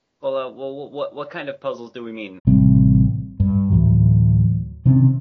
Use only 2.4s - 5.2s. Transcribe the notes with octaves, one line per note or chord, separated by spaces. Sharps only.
A1 C3 G3 C4
G2
D2 A2 E3 F#3
C3 D#3 C4 C#4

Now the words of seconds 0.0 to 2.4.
Well, uh, well, what what kind of puzzles do we mean?